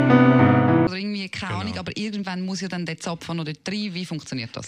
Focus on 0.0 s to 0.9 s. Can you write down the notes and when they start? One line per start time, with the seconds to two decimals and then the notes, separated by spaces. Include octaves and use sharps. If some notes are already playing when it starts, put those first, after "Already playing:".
Already playing: C3 E3 D4
0.10 B3
0.39 G#2
0.68 E3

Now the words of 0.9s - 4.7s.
oder irgendwie, keine genau. Ahnung, aber irgendwann muss ja dann der Zapfen noch dort rein. Wie funktioniert das?